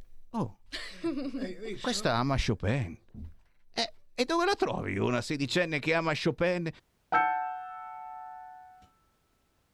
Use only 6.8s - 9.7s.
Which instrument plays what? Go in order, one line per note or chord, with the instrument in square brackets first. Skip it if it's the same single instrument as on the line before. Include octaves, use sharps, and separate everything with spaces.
[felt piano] F#5 A5 E6 G6 C#7